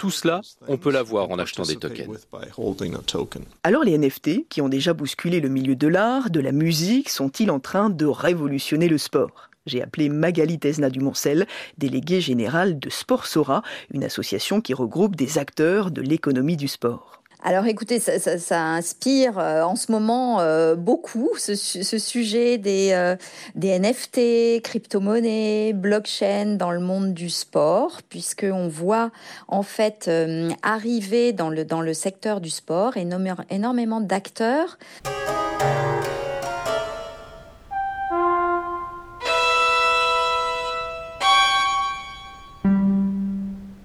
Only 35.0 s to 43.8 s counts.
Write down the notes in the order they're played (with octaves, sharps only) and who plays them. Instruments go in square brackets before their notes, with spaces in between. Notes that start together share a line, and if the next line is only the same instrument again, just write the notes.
[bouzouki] G4 G#4 C#5
D#4 E4 G#4
A#2 C#3 F4 G4
C#4 F#4
F4 A#4
A4 A#4 D5 E5
[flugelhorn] G5
F4
[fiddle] B4 E5
G5 C#6
[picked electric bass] G3